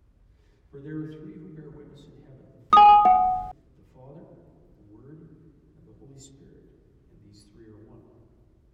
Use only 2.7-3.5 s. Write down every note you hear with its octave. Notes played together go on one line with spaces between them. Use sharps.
G#5 D#6
F#5